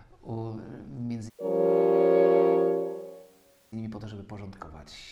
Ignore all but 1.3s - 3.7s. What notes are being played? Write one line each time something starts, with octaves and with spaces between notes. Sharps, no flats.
F3 G3 C#4 A#4 C#5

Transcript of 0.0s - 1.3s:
Między